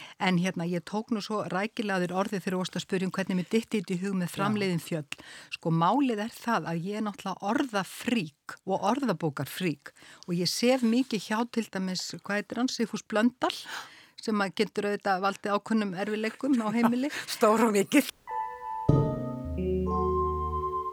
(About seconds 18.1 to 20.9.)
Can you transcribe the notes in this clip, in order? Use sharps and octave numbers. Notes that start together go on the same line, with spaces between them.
B4 A5 B5
C3 A#3 D4 A4 D#5
D#2
F#3
F#4 A4 C6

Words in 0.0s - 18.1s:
En hérna ég tók nú svo rækilaður orðið þegar óst að spyrjum hvernig mér ditti í hug með framleiðin fjöll. Sko málið er það að ég er náttúrulega orðafrík og orðabókarfrík og ég sef mikið hjá til dæmis, hvað heitir hann, Sifus Blöndal sem að getur auðvitað valdi ákunnum erfileikum á heimili. Stór og mikill.